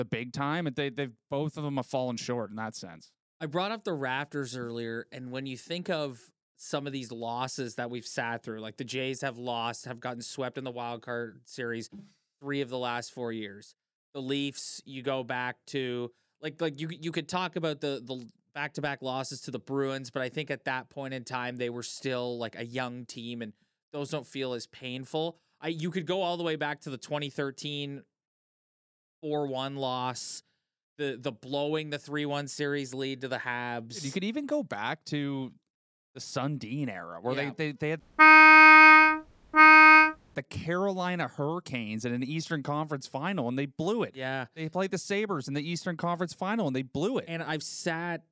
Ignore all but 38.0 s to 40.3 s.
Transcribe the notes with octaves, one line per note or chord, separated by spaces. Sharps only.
D#4
D#4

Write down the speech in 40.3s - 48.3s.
the Carolina Hurricanes in an Eastern Conference final and they blew it. yeah, They played the Sabres in the Eastern Conference final and they blew it. and I've sat